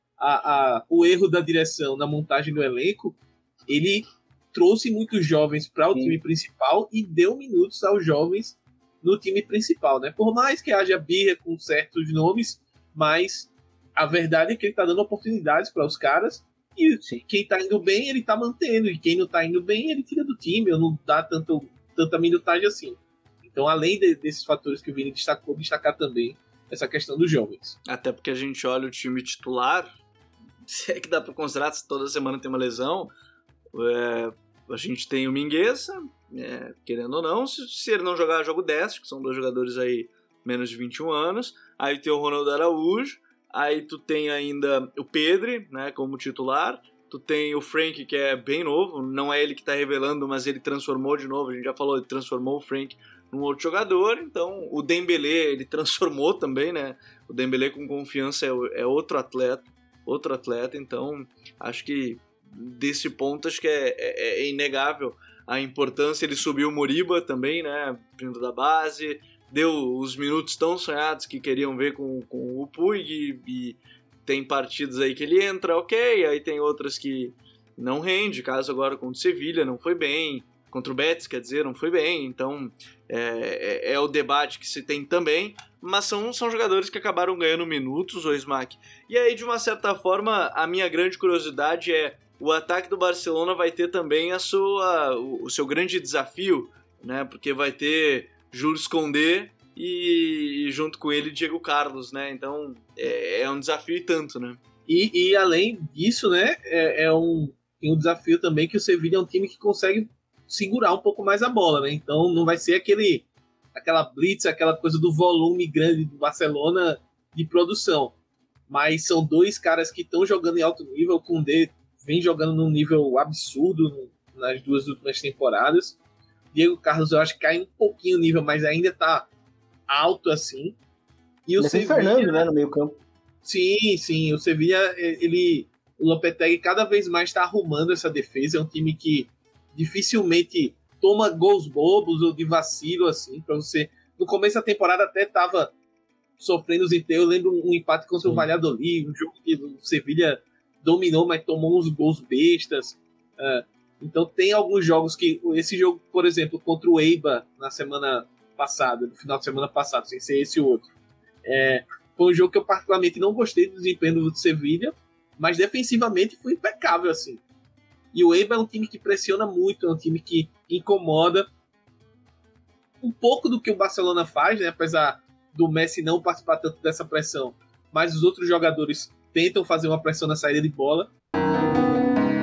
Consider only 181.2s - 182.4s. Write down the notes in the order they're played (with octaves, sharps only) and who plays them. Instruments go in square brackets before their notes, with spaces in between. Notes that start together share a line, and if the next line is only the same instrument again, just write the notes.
[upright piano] F#2 [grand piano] D#3
[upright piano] B3
[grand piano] D#3
C#3
[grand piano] D#3 [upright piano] B3
[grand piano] C#3
[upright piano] B3
G#2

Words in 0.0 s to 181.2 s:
a, a, o erro da direção na montagem do elenco, ele trouxe muitos jovens para o Sim. time principal e deu minutos aos jovens no time principal, né? Por mais que haja birra com certos nomes, mas a verdade é que ele tá dando oportunidades para os caras e Sim. quem tá indo bem, ele tá mantendo, e quem não tá indo bem, ele tira do time, ou não dá tanto, tanta minutagem assim. Então, além de, desses fatores que o Vini destacou, destacar também essa questão dos jovens. Até porque a gente olha o time titular, se é que dá para considerar se toda semana tem uma lesão, é, a gente tem o Mingueza, é, querendo ou não, se, se, ele não jogar jogo 10, que são dois jogadores aí menos de 21 anos, aí tem o Ronaldo Araújo, Aí tu tem ainda o Pedro, né, como titular. Tu tem o Frank, que é bem novo, não é ele que tá revelando, mas ele transformou de novo. A gente já falou, ele transformou o Frank num outro jogador. Então, o Dembélé, ele transformou também, né? O Dembélé com confiança é, é outro atleta, outro atleta. Então, acho que desse ponto, acho que é, é, é inegável a importância. Ele subiu o Moriba também, né? Vindo da base deu os minutos tão sonhados que queriam ver com, com o Puig e, tem partidas aí que ele entra, ok, aí tem outras que não rende, caso agora contra o Sevilha não foi bem, contra o Betis, quer dizer, não foi bem, então é, é, é, o debate que se tem também, mas são, são jogadores que acabaram ganhando minutos, o Smack. E aí, de uma certa forma, a minha grande curiosidade é, o ataque do Barcelona vai ter também a sua, o, o seu grande desafio, né, porque vai ter Jules Condé e, e, junto com ele Diego Carlos, né? Então é, é um desafio e tanto, né? E, e além disso, né, é, é um, um desafio também que o Sevilla é um time que consegue segurar um pouco mais a bola, né? Então não vai ser aquele aquela blitz, aquela coisa do volume grande do Barcelona de produção. Mas são dois caras que estão jogando em alto nível. O Koundé vem jogando num nível absurdo nas duas últimas temporadas. Diego Carlos eu acho que cai um pouquinho o nível, mas ainda tá alto assim. E o Sevilla, Fernando, né, no meio campo. Sim, sim, o Sevilla, ele, o Lopetegui cada vez mais está arrumando essa defesa, é um time que dificilmente toma gols bobos ou de vacilo assim, para você. No começo da temporada até tava sofrendo os inteiros, eu lembro um empate contra sim. o Valladolid, um jogo que o Sevilla dominou, mas tomou uns gols bestas. Uh, então tem alguns jogos que. Esse jogo, por exemplo, contra o Eiba na semana passada, no final de semana passado, sem ser esse outro. É, foi um jogo que eu particularmente não gostei do desempenho do Sevilha, mas defensivamente foi impecável assim. E o Eiba é um time que pressiona muito, é um time que incomoda um pouco do que o Barcelona faz, né? apesar do Messi não participar tanto dessa pressão, mas os outros jogadores tentam fazer uma pressão na saída de bola.